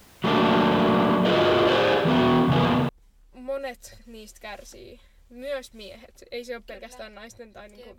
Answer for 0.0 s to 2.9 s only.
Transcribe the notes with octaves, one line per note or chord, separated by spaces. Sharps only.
F#3 A3 A#3 D4
F4 F#4 G#4 A#4 B4 D#5
G4 G#4 C5 D5
E3 B3 F#4
E2 C#3 A#3 B3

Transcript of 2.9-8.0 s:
monet niistä kärsii. Myös miehet. Ei se ole pelkästään naisten tai niinku Jep.